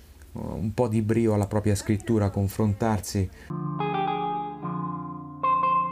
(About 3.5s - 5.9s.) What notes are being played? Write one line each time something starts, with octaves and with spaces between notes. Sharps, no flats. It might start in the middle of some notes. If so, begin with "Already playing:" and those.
Already playing: D2 D3 F3
G#4
G4
G#4
F2 D3 F3
C5
C5